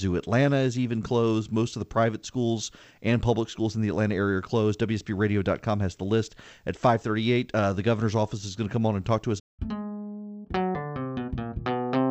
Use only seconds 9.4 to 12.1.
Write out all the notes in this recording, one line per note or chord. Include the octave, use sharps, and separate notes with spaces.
A3
G#3
F3
F#3
D3
C3
B2
B2
A#2
A#2
B2
C3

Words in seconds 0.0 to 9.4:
Zoo Atlanta is even closed. Most of the private schools and public schools in the Atlanta area are closed. WSBRadio.com has the list. At 538, uh, the governor's office is going to come on and talk to us